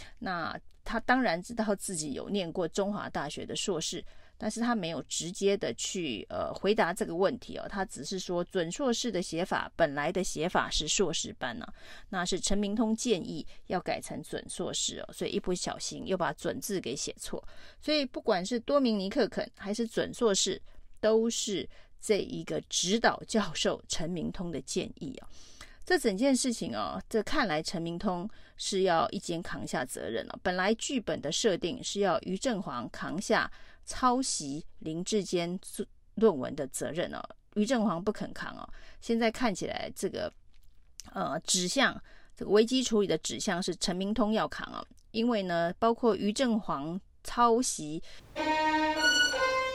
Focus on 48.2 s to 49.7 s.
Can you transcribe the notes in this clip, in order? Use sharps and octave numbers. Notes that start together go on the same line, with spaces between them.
D#4
F#6
C5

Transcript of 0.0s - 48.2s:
那他当然知道自己有念过中华大学的硕士。但是他没有直接的去呃回答这个问题哦，他只是说准硕士的写法本来的写法是硕士班呢、那是陈明通建议要改成准硕士哦，所以一不小心又把准字给写错，所以不管是多明尼克肯还是准硕士，都是这一个指导教授陈明通的建议啊。这整件事情哦，这看来陈明通是要一肩扛下责任了、本来剧本的设定是要于正煌扛下。抄袭林志坚论文的责任哦，于正煌不肯扛哦。现在看起来，这个呃指向这个危机处理的指向是陈明通要扛哦，因为呢，包括于正煌抄袭